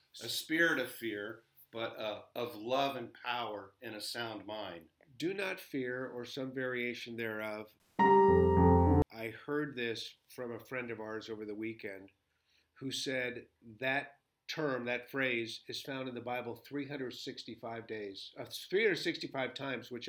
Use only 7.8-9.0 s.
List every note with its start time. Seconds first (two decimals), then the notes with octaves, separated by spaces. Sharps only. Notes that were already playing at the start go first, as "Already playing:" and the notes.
7.99 G3 A#5
8.28 F2
8.57 F2
8.87 D3